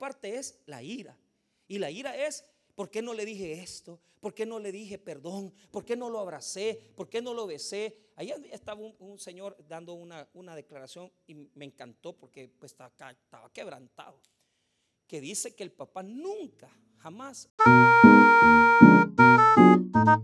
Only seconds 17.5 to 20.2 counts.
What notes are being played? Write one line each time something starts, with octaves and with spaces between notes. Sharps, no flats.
A4
B2 A#4
G#3 B3 D#4 G#4
D#2
D3 F3 G#3 C#4
B2 A#4
A4
F#3 B3 D4 F4 G#4
A2 D#4
D#4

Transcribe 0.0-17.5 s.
parte es la ira. Y la ira es, ¿por qué no le dije esto? ¿Por qué no le dije perdón? ¿Por qué no lo abracé? ¿Por qué no lo besé? Ahí estaba un, señor dando una, una, declaración y me encantó porque pues, estaba, estaba quebrantado. Que dice que el papá nunca, jamás